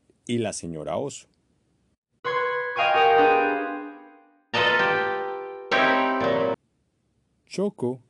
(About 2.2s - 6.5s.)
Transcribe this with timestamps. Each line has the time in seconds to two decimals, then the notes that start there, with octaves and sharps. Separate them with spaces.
2.24 B4 C#5 C6 G#6
2.76 C#5 D#5 F5 G5 G#5 C#6
2.94 G4 A#4 C#5 D#5 G5
3.18 B3 D4 G4 G#4 B4 C5
4.54 F4 A4 B4 D#5 A5 A#5
4.79 G4
5.71 C4 D#4 E4 G4 C#5
6.20 A#2 F#3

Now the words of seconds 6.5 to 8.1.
Choco